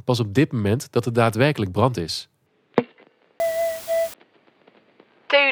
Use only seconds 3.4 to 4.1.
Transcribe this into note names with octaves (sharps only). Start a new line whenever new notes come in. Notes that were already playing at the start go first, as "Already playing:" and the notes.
Already playing: E5
E5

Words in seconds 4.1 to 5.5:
TU